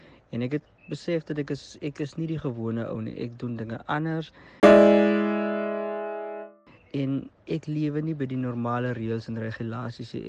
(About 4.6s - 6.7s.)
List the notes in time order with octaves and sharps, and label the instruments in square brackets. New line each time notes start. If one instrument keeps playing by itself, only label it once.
[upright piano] G#3 E4 D5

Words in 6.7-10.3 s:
en ek lewe nie by die normale reëls en regulasies nie.